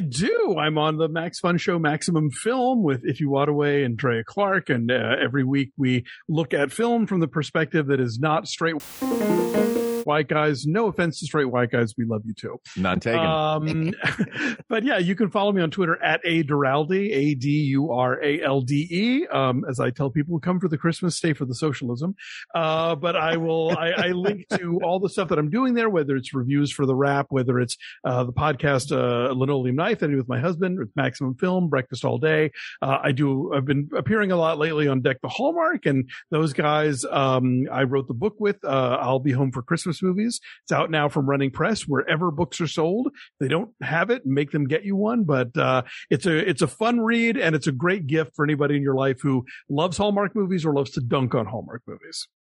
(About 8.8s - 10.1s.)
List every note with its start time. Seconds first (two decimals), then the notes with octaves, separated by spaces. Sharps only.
9.01 C4
9.11 A#3
9.20 G#3
9.29 F3
9.38 A#3
9.54 G#3
9.57 A#3
9.75 A#3